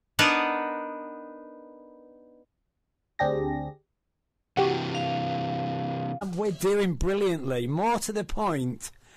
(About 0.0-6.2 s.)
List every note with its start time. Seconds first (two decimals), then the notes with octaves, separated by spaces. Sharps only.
0.19 B3 D4 D#4 A#4 B4 F#5
3.19 D2 C4 D4 G4 G#4 A#6
4.57 C3 E3 F#4 G4
4.95 F5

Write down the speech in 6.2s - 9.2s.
Um, we're doing brilliantly. More to the point,